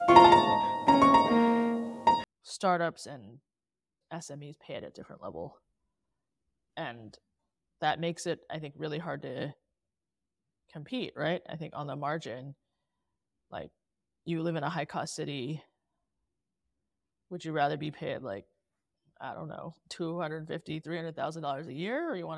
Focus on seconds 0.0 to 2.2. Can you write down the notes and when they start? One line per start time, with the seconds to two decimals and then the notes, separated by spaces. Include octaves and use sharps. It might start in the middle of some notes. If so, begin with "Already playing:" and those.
Already playing: F5
0.08 F4 C#6
0.16 A#5
0.24 A5
0.32 A#5
0.87 C#4 A#5
1.02 C#6
1.14 A#5
1.28 A#3
2.07 A#5